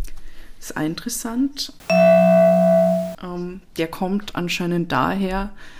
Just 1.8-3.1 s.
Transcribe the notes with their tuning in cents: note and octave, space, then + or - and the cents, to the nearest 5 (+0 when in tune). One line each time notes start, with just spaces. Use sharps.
F#3 -45 E5 +0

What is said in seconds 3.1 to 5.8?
Ähm, der kommt anscheinend daher,